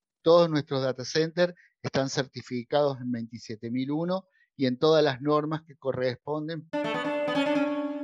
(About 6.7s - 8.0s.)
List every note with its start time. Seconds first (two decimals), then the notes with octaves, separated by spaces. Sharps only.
6.73 D4
6.84 A3
6.94 B3
7.05 D4
7.28 B3
7.35 C#4
7.46 D4
7.55 C#4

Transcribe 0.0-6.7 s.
Todos nuestros data centers están certificados en 27001 y en todas las normas que corresponden